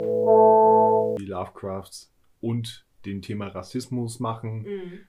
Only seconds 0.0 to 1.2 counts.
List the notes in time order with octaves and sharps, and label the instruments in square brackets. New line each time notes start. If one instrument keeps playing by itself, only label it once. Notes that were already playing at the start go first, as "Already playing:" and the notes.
Already playing: [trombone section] A2 E3
A3
A2 E3